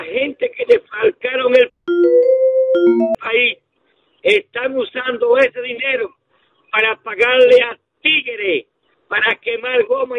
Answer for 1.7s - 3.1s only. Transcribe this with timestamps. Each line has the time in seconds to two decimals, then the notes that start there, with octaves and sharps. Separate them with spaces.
1.88 F4
2.04 B4
2.23 C5
2.75 F4
2.87 A#3
3.00 E5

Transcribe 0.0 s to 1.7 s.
gente que defalcaron el